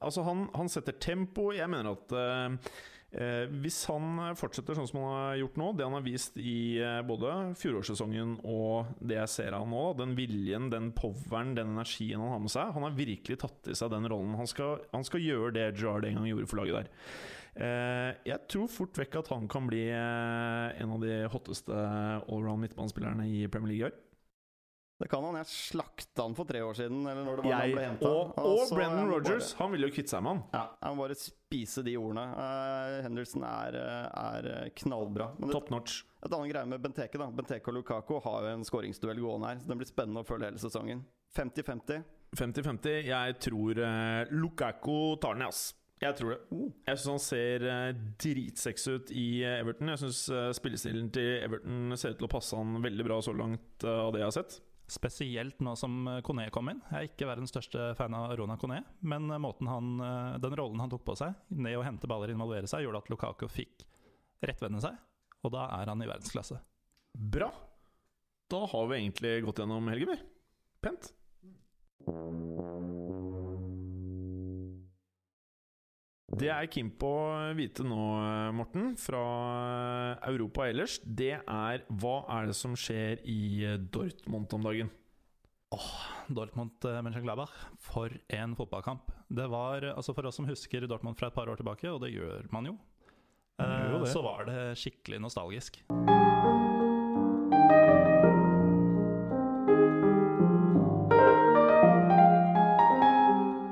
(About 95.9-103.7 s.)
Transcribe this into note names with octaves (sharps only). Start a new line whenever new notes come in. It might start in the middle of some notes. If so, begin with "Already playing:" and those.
Already playing: A#1
G3 G#5
A#3
A#3
G2
D#3 G5
D#5
D#5
F1 D5
D#5
F3 A#4
A#1
G#3
C4
D#3 G#4
G3
F3
G#1
D#3 A#4
C5
A#4
A#3
D5
D#5
F3 F5
G5
G#3 F5
G#3 G#5
A#5
C4
G#5
G3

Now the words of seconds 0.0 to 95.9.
Altså, han, han setter tempo. Jeg mener at eh, hvis han fortsetter sånn som han har gjort nå, det han har vist i eh, både fjorårssesongen og det jeg ser av han nå, den viljen, den poweren, den energien han har med seg Han har virkelig tatt i seg den rollen. Han skal, han skal gjøre det Gerard en gang gjorde for laget der. Eh, jeg tror fort vekk at han kan bli eh, en av de hotteste allround midtbanespillerne i Premier League i år. Det kan han. Jeg slakta han for tre år siden, eller når det var Jeg, han ble hentet. og, Og og Brendan jeg bare- han ville jo kvitte seg med han. Ja, jeg må bare spise de ordene. Uh, Henderson er, eh, er knallbra. Men Top notch. et annet greie med Benteke da Benteke og Lukaku har jo en skåringsduell gående her, så den blir spennende å følge hele sesongen. 50-50. 50-50. Jeg tror uh, Lukaku tar den, ass. Jeg tror det. Oh. Jeg syns han ser dritsexy ut i eh, Everton. Jeg syns spillestilen til Everton ser ut til å passe han veldig bra så langt eh, av det jeg har sett. Spesielt nå som Kone kom inn. Jeg er ikke verdens største fan av Rona Kone, men måten han, eh, den rollen han tok på seg, ned å hente baller, involvere seg, gjorde at Lukaku fikk rettvende seg, og da er han i verdensklasse. Bra. Da har vi egentlig gått gjennom helgen, vi. Pent. Det jeg er keen på å vite nå, Morten, fra Europa ellers, det er hva er det som skjer i Dortmund om dagen? Åh, Dortmund Mönchenglaber. Mönchengladbach, for en fotballkamp. Det var, altså For oss som husker Dortmund fra et par år tilbake, og det gjør man jo, Man gjør eh, så var det skikkelig nostalgisk.